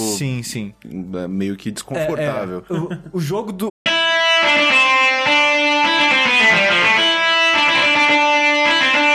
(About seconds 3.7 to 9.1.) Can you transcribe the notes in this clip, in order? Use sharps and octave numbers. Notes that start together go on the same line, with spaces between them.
E4
D4
D4
C4
D4
E4
D4
C4
B3
A3
F3
G3
F3
A3
E4
D4
E4
C4
D4
D4
D4
E4
C4
D4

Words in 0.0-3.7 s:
Sim, sim. meio que desconfortável. É, é. O, o jogo do.